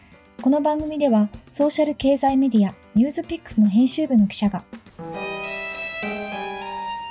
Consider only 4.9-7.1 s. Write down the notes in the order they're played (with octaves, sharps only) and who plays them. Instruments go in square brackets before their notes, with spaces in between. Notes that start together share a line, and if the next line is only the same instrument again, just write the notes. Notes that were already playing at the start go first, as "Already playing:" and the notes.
[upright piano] E3
[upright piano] G3 [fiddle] D#5
[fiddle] E5
E5
[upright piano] G#3 [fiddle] G5
[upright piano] G3 [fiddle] G#5
[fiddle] A#5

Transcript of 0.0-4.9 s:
この番組では、ソーシャル経済メディア、ニュースピックスの編集部の記者が、